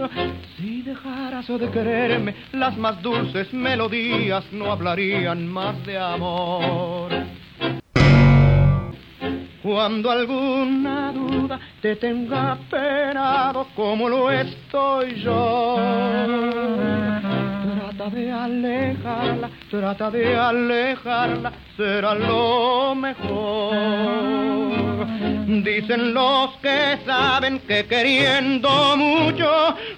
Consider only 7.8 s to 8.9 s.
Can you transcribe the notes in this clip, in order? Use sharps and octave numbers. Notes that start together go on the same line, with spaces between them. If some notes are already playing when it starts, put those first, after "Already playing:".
F#1 A#2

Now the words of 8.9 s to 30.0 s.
Cuando alguna duda te tenga penado como lo estoy yo, trata de alejarla, trata de alejarla, será lo mejor. Dicen los que saben que queriendo mucho